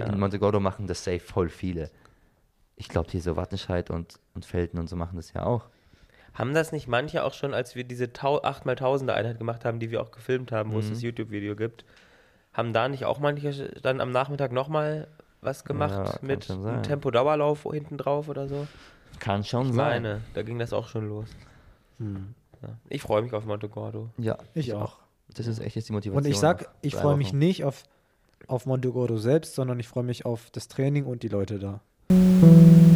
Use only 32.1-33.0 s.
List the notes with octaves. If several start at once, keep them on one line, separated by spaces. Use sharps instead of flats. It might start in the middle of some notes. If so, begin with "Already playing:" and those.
Already playing: F#3
E3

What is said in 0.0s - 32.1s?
in Montegordo machen das safe voll viele. Ich glaube, hier so Wattenscheid und, und Felten und so machen das ja auch. Haben das nicht manche auch schon, als wir diese Tau 8x1000er Einheit gemacht haben, die wir auch gefilmt haben, wo es Mhm. das YouTube-Video gibt, haben da nicht auch manche dann am Nachmittag nochmal was gemacht Ja, mit einem Tempo-Dauerlauf hinten drauf oder so? Kann schon Ich sein. meine, da ging das auch schon los. Hm. Ja. Ich freue mich auf Monte Gordo. Ja, Ich auch. das ist echt jetzt die Motivation. Und ich sag, ich freue mich nicht auf, auf Montegordo selbst, sondern ich freue mich auf das Training und die Leute da.